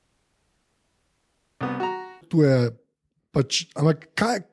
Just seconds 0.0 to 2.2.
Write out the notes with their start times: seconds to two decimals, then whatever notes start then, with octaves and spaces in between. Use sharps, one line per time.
1.61 C2 B3
1.80 F#4 A#5